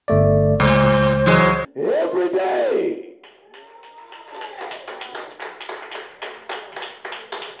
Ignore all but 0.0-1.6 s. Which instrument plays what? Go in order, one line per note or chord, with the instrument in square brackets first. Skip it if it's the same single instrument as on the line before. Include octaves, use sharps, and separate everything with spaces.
[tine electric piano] G1 A3 D5
[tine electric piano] C#2 [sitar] A2 [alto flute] C5
[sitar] E3 F#3 G#3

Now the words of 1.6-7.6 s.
every day?